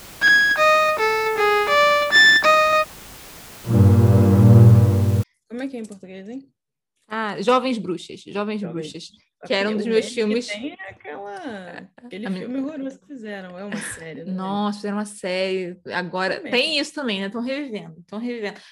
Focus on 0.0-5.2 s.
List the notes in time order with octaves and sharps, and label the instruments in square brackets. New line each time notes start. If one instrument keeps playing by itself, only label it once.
[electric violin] G#6
D#5
A4
G#4
D5
A6
D#5
[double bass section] G2 A#2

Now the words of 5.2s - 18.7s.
Como é que é em português, hein? Ah, Jovens Bruxas, Jovens, Jovens. Bruxas, que era um dos meus filmes. Tem aquela... aquele a filme minha... horroroso que fizeram, é uma série. Né? Nossa, fizeram uma série. Agora também. tem isso também, né? Estão revivendo, estão revivendo.